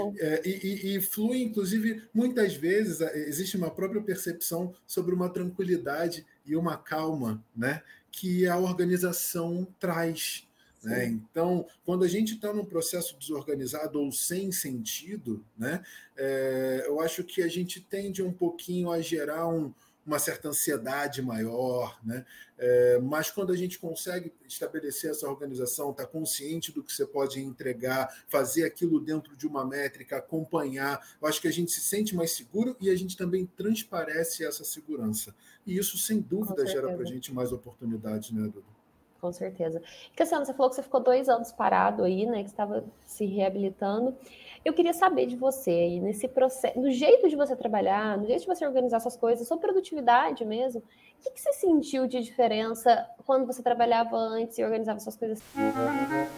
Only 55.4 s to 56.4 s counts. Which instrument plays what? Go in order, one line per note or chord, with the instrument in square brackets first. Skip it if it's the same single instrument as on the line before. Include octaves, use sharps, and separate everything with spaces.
[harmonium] A2 [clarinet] C#4
[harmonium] A#2 [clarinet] C4
[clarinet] D4
[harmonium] C3 [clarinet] C#4
[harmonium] C#3 [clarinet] D#4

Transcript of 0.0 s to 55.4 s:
é, e, e, e, flui, inclusive, muitas vezes existe uma própria percepção sobre uma tranquilidade e uma calma né, que a organização traz. Né? Então, quando a gente está num processo desorganizado ou sem sentido, né, é, eu acho que a gente tende um pouquinho a gerar um, uma certa ansiedade maior, né? É, mas quando a gente consegue estabelecer essa organização, está consciente do que você pode entregar, fazer aquilo dentro de uma métrica, acompanhar, eu acho que a gente se sente mais seguro e a gente também transparece essa segurança. E isso, sem dúvida, gera para a gente mais oportunidades, né, Dudu? Com certeza. Cassiano, você falou que você ficou dois anos parado aí, né? Que estava se reabilitando. Eu queria saber de você aí, nesse processo, no jeito de você trabalhar, no jeito de você organizar suas coisas, sua produtividade mesmo. O que, que você sentiu de diferença quando você trabalhava antes e organizava suas coisas